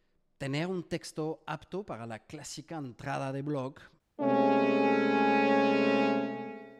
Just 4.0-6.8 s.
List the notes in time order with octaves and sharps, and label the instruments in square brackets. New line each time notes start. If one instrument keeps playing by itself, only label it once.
[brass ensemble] C3 G#3 A3 C#4